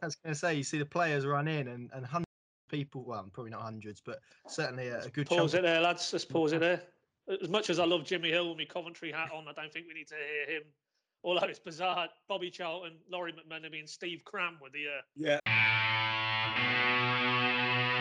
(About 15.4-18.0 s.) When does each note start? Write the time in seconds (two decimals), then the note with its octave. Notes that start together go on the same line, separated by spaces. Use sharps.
15.47 A2
16.57 B2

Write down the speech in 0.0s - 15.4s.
I was going to say, you see the players run in and, and hundreds of people, well, probably not hundreds, but certainly a, a good Pause chunk. it there, lads. Let's pause it there. As much as I love Jimmy Hill with my Coventry hat on, I don't think we need to hear him. Although it's bizarre, Bobby Charlton, Lawrie McMenemy, and Steve Cram were the uh, Yeah.